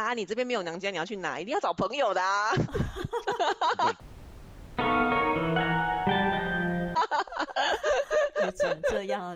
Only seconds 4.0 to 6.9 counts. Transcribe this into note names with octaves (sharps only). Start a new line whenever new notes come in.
B3 D#4 A4 F5 C#6
D#4 A#4 C#5 C#6
E3
F#5 G#5 A#5
G3 G5 A5
F3 D#5 G6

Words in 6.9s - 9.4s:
你怎么这样啊？